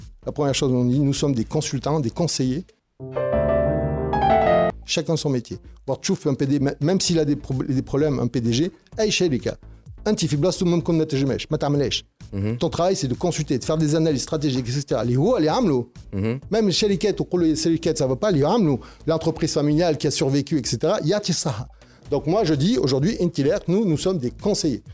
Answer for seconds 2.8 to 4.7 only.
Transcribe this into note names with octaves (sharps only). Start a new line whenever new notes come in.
C3
C3 C5 D5
D2 D5 E5
C3 D5 E5
D#3
D#3
C3
D2 G#5
G5
A3 E5 F#5
E5
F3 D#5 F5